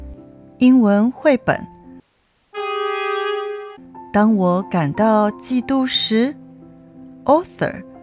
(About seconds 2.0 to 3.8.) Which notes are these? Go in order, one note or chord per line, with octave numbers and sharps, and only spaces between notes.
G4 G#4